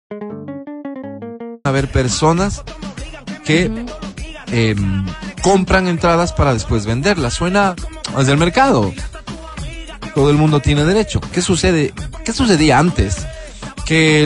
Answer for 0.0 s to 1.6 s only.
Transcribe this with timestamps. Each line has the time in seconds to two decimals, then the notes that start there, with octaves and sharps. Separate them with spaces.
0.11 G#3
0.21 G#3
0.30 G2 D3 A3
0.48 C#4
0.67 D4
0.85 C#4
0.96 C4
1.04 G#2 C#4
1.22 A#3
1.40 A#3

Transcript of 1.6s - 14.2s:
haber personas que em, compran entradas para después venderlas. Suena desde el mercado. Todo el mundo tiene derecho. ¿Qué sucede? ¿Qué sucedía antes? Que